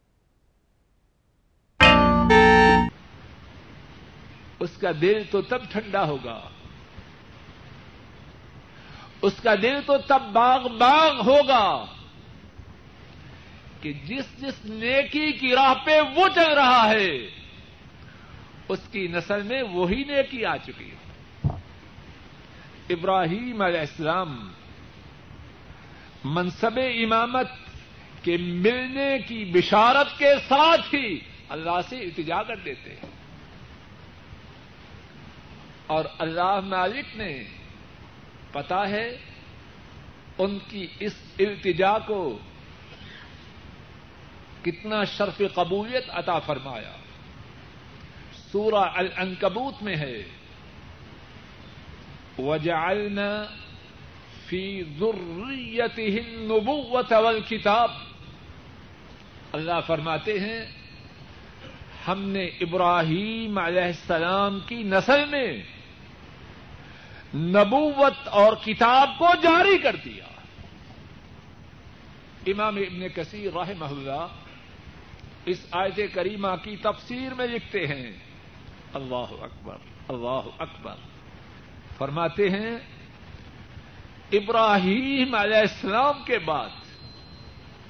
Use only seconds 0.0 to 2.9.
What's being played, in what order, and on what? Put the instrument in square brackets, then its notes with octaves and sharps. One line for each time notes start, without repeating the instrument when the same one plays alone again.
[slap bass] A#1 E2 [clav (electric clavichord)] C4 D#5 F5 [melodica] D4
[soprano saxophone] A4 [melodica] G5 A#5